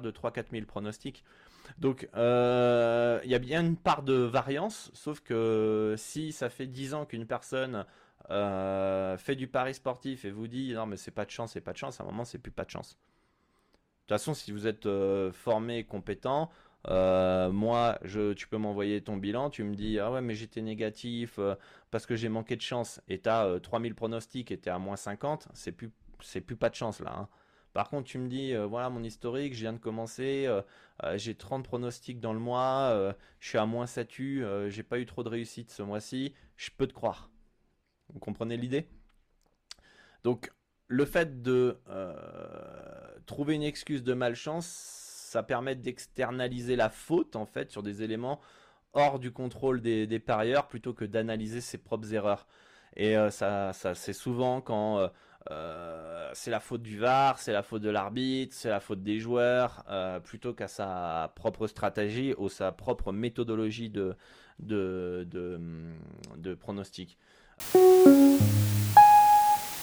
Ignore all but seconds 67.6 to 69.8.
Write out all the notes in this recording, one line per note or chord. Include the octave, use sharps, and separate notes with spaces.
F#4
C#4
G#2
G#5